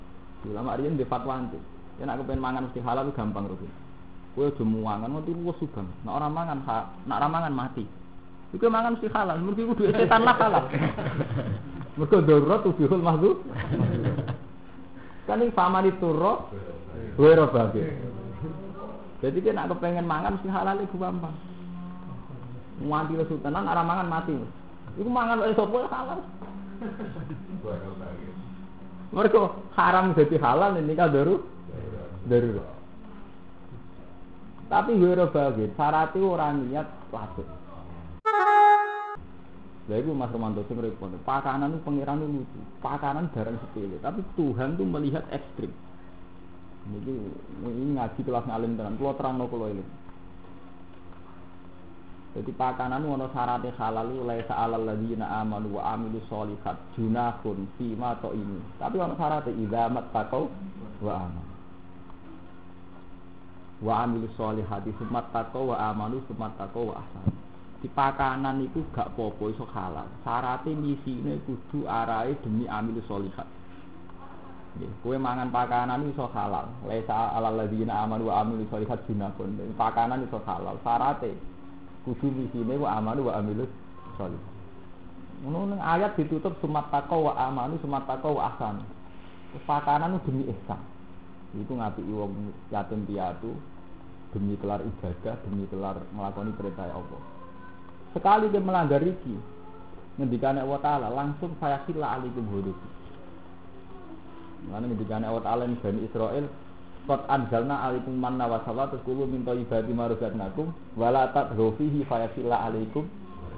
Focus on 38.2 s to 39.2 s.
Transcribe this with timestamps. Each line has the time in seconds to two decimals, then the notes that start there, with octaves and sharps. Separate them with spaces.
38.26 A4
38.32 G#4
38.39 F#4
38.45 G#4